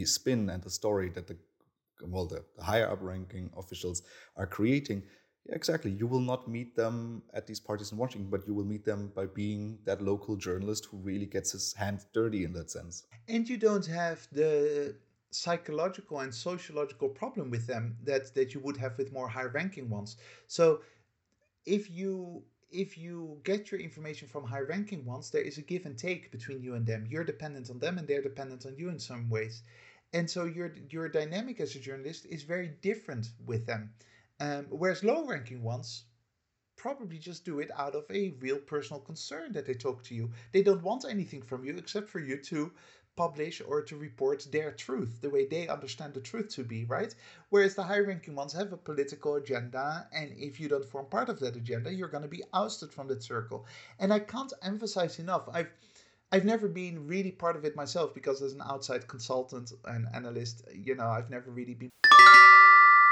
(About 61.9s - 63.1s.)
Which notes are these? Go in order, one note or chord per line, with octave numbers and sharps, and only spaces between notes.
A6
D6
B6
F6
B6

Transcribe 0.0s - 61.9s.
spin and the story that the well, the, the higher up ranking officials are creating, yeah, exactly. You will not meet them at these parties in Washington, but you will meet them by being that local journalist who really gets his hands dirty in that sense. And you don't have the psychological and sociological problem with them that that you would have with more high ranking ones so if you if you get your information from high ranking ones, there is a give and take between you and them. You're dependent on them and they're dependent on you in some ways. And so your your dynamic as a journalist is very different with them. Um, whereas low ranking ones probably just do it out of a real personal concern that they talk to you. They don't want anything from you except for you to publish or to report their truth, the way they understand the truth to be, right? Whereas the high ranking ones have a political agenda, and if you don't form part of that agenda, you're going to be ousted from that circle. And I can't emphasize enough. I've I've never been really part of it myself because as an outside consultant and analyst, you know, I've never really been